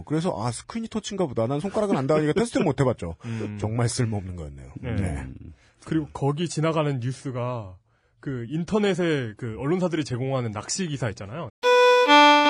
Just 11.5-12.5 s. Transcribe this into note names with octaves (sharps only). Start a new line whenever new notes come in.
B4
D4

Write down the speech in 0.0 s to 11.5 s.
그래서 아 스크린이 터치인가 보다. 난 손가락은 안 닿으니까 테스트를 못 해봤죠. 음. 정말 쓸모없는 거였네요. 네. 네. 그리고 거기 지나가는 뉴스가 그 인터넷에 그 언론사들이 제공하는 낚시 기사 있잖아요.